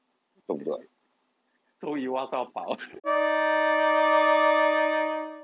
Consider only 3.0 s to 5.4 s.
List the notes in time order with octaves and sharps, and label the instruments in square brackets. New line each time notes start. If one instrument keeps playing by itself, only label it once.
[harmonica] D#4 D5